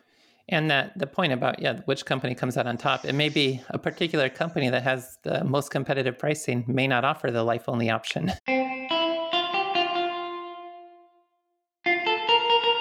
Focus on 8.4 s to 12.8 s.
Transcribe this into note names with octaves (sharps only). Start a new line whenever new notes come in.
C4
E4
F4
G4
F4
F4
F4
A4
A#4
A#4
A#4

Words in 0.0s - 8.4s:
And that the point about yeah, which company comes out on top, it may be a particular company that has the most competitive pricing may not offer the life only option.